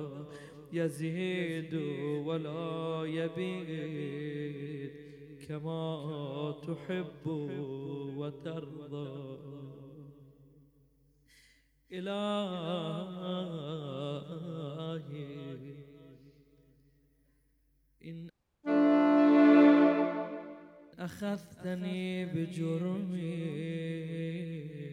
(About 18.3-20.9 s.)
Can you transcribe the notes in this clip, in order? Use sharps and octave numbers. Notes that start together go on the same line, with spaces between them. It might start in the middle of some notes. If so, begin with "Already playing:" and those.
F3 A3 D4